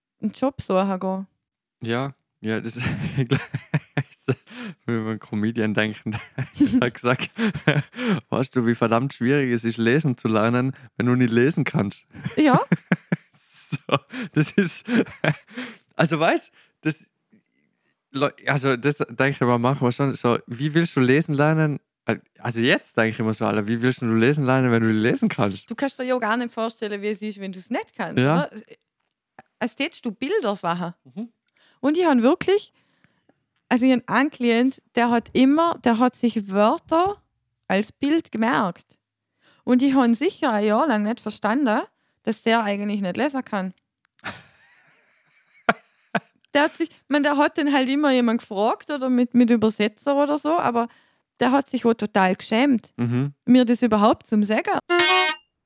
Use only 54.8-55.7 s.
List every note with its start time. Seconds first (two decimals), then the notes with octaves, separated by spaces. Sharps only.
54.90 F4
55.00 D#4
55.09 F#4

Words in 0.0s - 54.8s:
einen Job suchen gehen. Ja, ja, das wenn wir an einen Comedian denken, hat gesagt, weißt du, wie verdammt schwierig es ist, lesen zu lernen, wenn du nicht lesen kannst. Ja, So, das ist, also weißt das, Leu- also das denke ich mal, machen wir schon so, wie willst du lesen lernen? Also jetzt denke ich immer so, Alter, wie willst du lesen lernen, wenn du lesen kannst? du kannst dir ja gar nicht vorstellen, wie es ist, wenn du es nicht kannst. Ja. Oder? Als tätest du Bilder machen. Mhm. Und ich habe wirklich, also ich habe einen Klient, der hat immer, der hat sich Wörter als Bild gemerkt. Und ich habe sicher ein Jahr lang nicht verstanden, dass der eigentlich nicht lesen kann. der hat sich, man, der hat dann halt immer jemand gefragt oder mit, mit Übersetzer oder so, aber der hat sich auch total geschämt Mhm. mir das überhaupt zum Sagen.